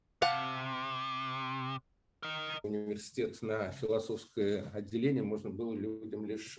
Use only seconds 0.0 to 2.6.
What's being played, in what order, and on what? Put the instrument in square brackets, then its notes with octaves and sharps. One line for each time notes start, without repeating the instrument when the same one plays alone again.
[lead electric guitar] C3 [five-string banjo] F5 F#5 A5
[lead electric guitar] A#4 D#5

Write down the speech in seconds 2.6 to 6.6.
университет на философское отделение можно было людям лишь